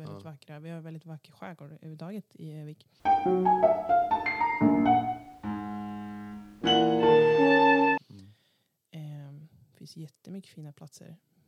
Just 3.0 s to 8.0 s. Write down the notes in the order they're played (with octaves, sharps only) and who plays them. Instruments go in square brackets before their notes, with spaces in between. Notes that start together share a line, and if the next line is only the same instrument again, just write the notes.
[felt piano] G5
F#3
G#5
E5
F5
A5
C7
A#5
A#1
F#5
[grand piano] G#2
[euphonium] A#2 [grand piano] E3 F#5 F#7
[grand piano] D#3 [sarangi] A5
[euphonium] C#4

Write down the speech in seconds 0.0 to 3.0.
Väldigt Ja. vackra. Vi har väldigt vacker skärgård överhuvudtaget i Övik.